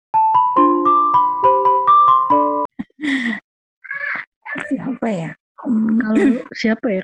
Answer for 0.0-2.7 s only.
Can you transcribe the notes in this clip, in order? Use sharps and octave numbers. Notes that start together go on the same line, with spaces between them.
A5
B5
D4 F4 C5 C6
D6
B5
G4 C5 B5
B5
D6
C6
D4 A4 D5 B5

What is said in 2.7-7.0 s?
Siapa ya? Kalau siapa ya?